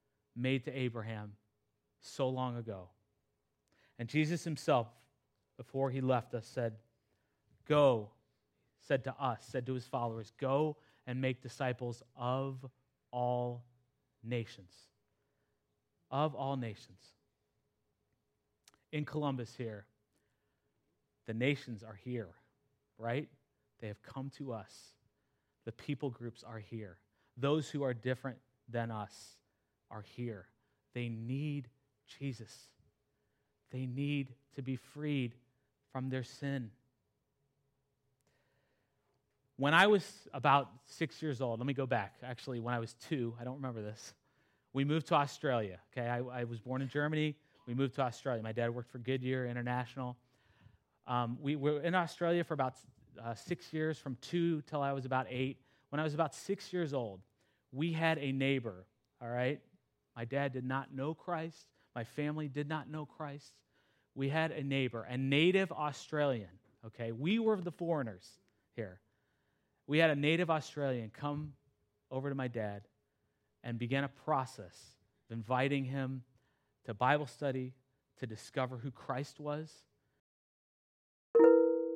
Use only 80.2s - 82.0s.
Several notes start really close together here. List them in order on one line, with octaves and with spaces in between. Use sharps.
A#4 E4 B4